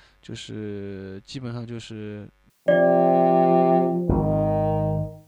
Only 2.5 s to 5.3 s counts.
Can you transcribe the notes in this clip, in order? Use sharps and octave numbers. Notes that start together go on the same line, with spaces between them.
C3 F3 D5
G#1 D#3